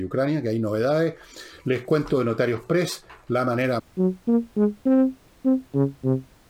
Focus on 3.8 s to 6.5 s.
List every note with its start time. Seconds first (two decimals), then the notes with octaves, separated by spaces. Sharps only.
3.98 F#3
4.28 A#3
4.56 G#3
4.86 C4
5.45 C4
5.74 C#3
6.04 C3